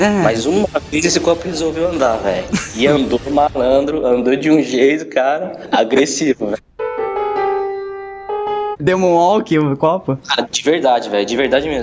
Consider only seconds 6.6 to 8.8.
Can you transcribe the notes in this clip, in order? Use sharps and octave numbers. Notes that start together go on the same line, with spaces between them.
A4 B4
G4 A4
G#4
G4
G#4
G#4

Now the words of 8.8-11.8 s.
Deu um walk o copo? Cara, de verdade, velho, de verdade mesmo.